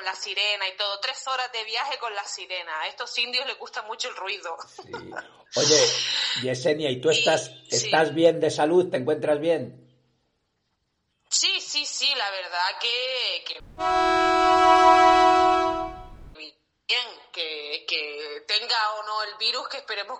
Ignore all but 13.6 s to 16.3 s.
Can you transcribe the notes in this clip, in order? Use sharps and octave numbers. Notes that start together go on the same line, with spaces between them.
E4 F#4